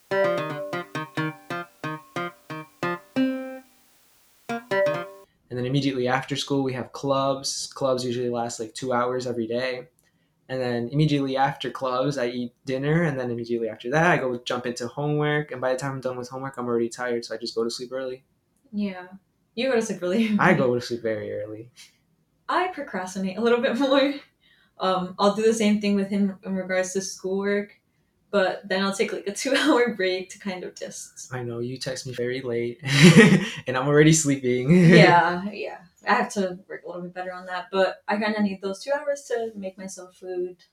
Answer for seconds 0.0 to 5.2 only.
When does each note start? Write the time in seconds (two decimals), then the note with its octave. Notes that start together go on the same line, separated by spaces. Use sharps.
0.11 G3
0.24 F3
0.37 D#3
0.50 D3
0.73 F3
0.95 D#3
1.17 D#3
1.50 F3
1.84 D#3
2.16 F3
2.50 D#3
2.83 F3
3.16 C4
4.49 A#3
4.71 G3
4.86 D#3
4.94 F3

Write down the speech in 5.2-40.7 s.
and then immediately after school we have clubs. Clubs usually last like two hours every day, and then immediately after clubs I eat dinner, and then immediately after that I go jump into homework. And by the time I'm done with homework, I'm already tired, so I just go to sleep early. Yeah, you go to sleep really. early. I go to sleep very early. I procrastinate a little bit more. Um, I'll do the same thing with him in regards to schoolwork. but then I'll take like a two hour break to kind of just I know you text me very late, and I'm already sleeping. yeah, yeah. I have to work a little bit better on that, but I kind of need those two hours to make myself food,